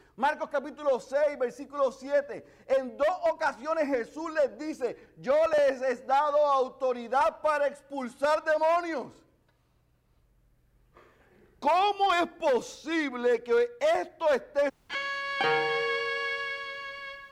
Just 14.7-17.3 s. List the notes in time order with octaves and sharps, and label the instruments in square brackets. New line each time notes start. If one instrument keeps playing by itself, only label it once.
[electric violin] C#5
[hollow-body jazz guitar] A#4 G5